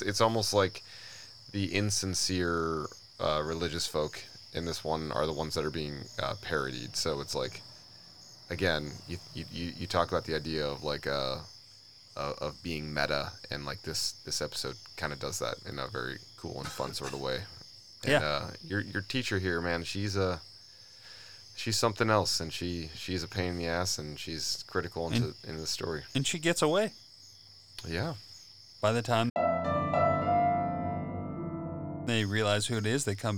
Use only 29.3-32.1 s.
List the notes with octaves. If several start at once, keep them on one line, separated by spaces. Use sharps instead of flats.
F2 E5
G1 D5
G1 E5
G1 F5
F2
G1
G1
E3
G1